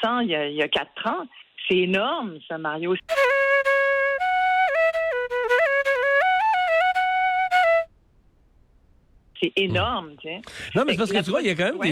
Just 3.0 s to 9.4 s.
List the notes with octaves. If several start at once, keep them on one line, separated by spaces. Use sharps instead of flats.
E5
C#5
B4
C#5
C#5
F#5
C#5
E5
E5
B4
B4
A4
B4
E5
C#5
C#5
B4
C#5
F#5
A5
F#5
E5
F#5
F#5
F#5
E5